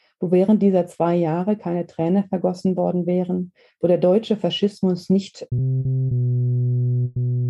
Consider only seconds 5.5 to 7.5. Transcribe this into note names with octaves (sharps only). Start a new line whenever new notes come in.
B2
C3
C3
B2
B2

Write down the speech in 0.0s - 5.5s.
wo während dieser zwei Jahre keine Träne vergossen worden wären, wo der deutsche Faschismus nicht